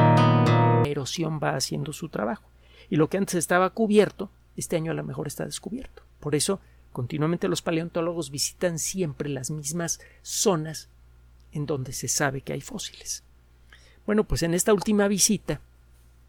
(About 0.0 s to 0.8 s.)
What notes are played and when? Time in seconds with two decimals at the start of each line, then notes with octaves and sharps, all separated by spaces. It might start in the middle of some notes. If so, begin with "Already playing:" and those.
Already playing: A#2 D#3 F#3
0.17 B3
0.46 A#2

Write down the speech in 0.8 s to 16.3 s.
erosión va haciendo su trabajo. Y lo que antes estaba cubierto, este año a lo mejor está descubierto. Por eso, continuamente los paleontólogos visitan siempre las mismas zonas en donde se sabe que hay fósiles. Bueno, pues en esta última visita